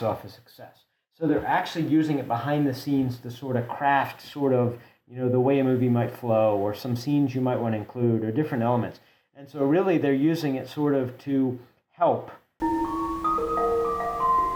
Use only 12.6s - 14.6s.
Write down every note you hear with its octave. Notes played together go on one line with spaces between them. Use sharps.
E4
C#6
D#6
A#4
F5
D6
F5
C6
F#4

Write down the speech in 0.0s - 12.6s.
office success. So they're actually using it behind the scenes to sort of craft sort of you know, the way a movie might flow or some scenes you might want to include or different elements. And so really they're using it sort of to help